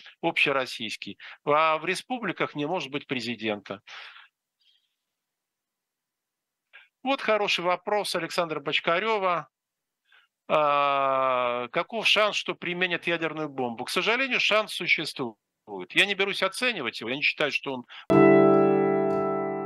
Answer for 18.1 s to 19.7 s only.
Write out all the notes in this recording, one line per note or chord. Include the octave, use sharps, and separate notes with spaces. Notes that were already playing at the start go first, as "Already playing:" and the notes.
Already playing: D3 G3 E4 E5